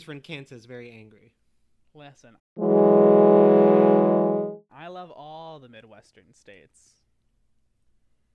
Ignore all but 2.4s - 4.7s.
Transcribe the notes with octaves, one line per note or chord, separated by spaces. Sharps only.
E3 F#3 G#3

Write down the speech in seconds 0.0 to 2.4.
from Kansas very angry. Listen,